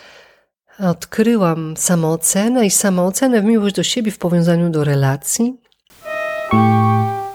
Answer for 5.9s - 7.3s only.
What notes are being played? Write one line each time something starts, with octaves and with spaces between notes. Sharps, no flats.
D#5 E5
A2 G4 C#6